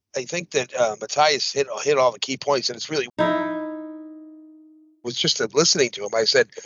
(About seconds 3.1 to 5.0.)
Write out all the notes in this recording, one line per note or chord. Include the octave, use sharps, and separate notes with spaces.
D#4 E4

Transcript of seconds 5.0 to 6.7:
was just listening to him. I said